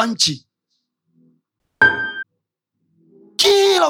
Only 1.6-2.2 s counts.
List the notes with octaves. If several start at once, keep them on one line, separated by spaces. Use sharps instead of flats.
G6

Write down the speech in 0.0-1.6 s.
nchi.